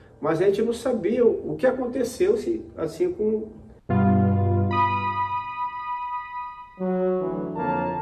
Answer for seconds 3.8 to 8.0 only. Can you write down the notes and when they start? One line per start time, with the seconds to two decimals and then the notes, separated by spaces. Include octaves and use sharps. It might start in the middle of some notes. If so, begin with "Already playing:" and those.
3.89 G2 B2 B3 F4
4.71 B5 D#6
6.79 F#3
7.20 D2 E3
7.56 F2 D3 A#3 A#4 C#5 A5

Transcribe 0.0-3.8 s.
mas a gente não sabia o, o que aconteceu se, assim com,